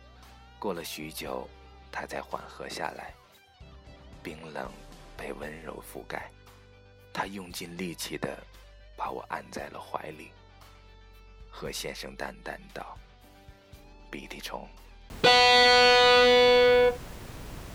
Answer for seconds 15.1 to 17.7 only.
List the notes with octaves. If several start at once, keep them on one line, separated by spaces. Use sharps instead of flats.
B4 F#5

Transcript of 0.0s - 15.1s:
过了许久，他才缓和下来，冰冷被温柔覆盖，他用尽力气的把我按在了怀里。何先生淡淡道：“鼻涕虫，